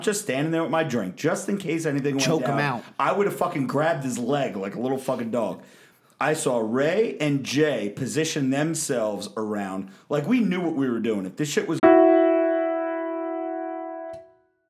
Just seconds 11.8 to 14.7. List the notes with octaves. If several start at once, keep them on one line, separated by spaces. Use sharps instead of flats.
E4 F#4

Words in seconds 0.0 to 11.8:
just standing there with my drink, just in case anything went Choke him out. I would have fucking grabbed his leg like a little fucking dog. I saw Ray and Jay position themselves around like we knew what we were doing. If this shit was